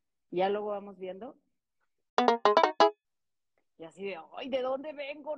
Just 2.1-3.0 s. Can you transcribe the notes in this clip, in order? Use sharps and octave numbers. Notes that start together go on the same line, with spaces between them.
B3
A#3
G#3
E4
D#4 F#4
E4 G#4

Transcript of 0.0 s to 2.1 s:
y ya luego vamos viendo.